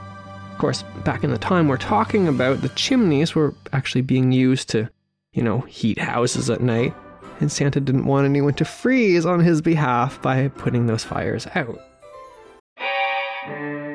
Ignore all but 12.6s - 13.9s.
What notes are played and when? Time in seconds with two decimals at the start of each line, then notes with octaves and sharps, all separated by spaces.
12.78 C#5 G5 A#5 B5 D6 D#6
13.46 D3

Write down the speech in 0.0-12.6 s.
Of course, back in the time we're talking about, the chimneys were actually being used to, you know, heat houses at night, and Santa didn't want anyone to freeze on his behalf by putting those fires out.